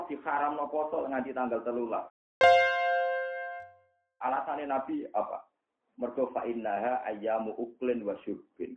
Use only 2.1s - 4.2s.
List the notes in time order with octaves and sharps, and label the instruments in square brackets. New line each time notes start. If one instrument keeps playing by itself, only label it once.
[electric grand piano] C5 F5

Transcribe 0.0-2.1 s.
haram no poso ngaji tanggal telulah.